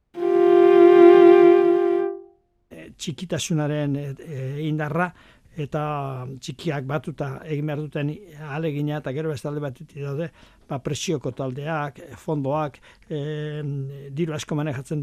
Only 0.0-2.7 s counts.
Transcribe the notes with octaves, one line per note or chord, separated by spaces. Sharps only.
F4 G4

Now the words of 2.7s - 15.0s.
txikitasunaren e, indarra, eta txikiak batuta egin behar duten alegina eta gero beste alde bat daude ba, presioko taldeak, fondoak, e, diru asko manejatzen